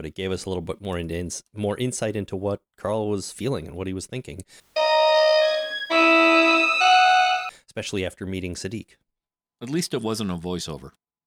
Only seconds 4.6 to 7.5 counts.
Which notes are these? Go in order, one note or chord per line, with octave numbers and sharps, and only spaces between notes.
D#5 A#5
G#6
E4 D#6 E6
F#5